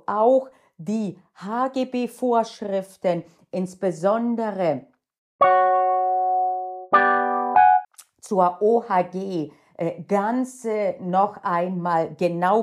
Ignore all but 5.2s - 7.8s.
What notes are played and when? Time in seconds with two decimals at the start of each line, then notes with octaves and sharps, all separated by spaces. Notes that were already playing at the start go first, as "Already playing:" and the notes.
5.41 F#4 C#5
6.93 B3 G4 D5
7.56 F#5 G#5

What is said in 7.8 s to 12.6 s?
zur OHG, äh, Ganze noch einmal genau